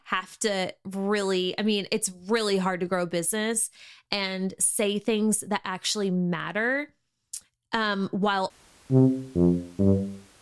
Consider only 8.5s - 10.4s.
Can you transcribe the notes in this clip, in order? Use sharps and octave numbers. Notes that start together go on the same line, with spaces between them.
C3
F2
G2